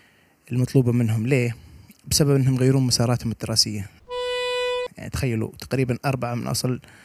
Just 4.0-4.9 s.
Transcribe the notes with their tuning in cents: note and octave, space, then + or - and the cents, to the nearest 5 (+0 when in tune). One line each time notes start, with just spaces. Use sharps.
B4 +5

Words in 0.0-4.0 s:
المطلوبة منهم. ليه؟ بسبب أنهم يغيرون مساراتهم الدراسية.